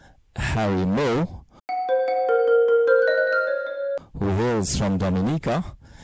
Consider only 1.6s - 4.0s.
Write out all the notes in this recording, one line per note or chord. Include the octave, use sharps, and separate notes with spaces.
F#5
C5
F#5
A#4
A#4
A#4
C5 F6
F#6
D#5
F#6
D#5
F6
C#5
C#5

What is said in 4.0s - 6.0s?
who hails from Dominica.